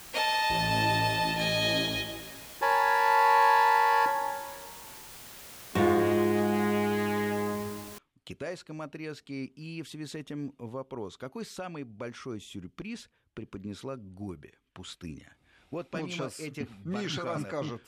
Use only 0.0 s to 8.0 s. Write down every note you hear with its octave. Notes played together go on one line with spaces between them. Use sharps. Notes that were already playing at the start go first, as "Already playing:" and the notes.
D#5 A5
A1
D#5 G#5
A#4 C#5 G#5 A5 B5
G#2 G#3 F4 F#4